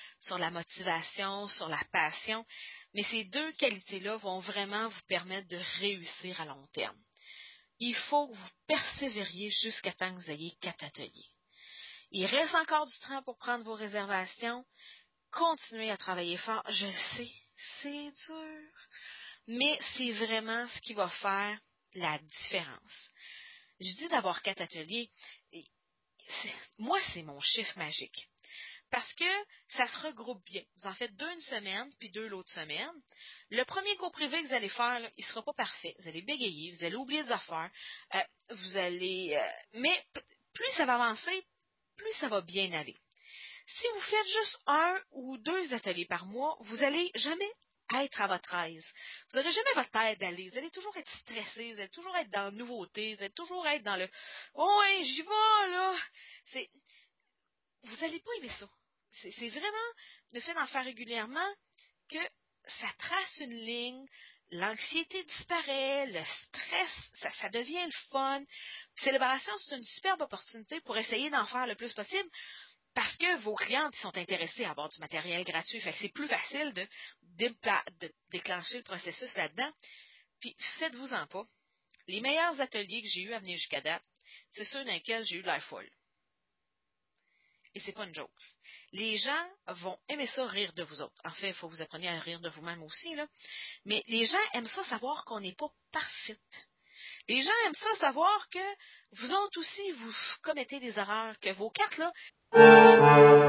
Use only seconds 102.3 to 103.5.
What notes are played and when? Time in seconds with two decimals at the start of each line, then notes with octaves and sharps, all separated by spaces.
102.55 D3 A3 A#4 G5 A5
102.97 D3 A4